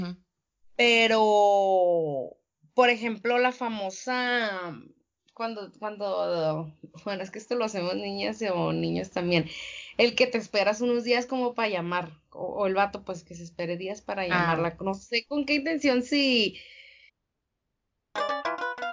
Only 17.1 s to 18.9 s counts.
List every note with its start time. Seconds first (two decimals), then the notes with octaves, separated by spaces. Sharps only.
18.15 G#3 C5 D5
18.29 C#4 D5
18.45 E3 E4 F4
18.58 F4 B4
18.78 B3 F5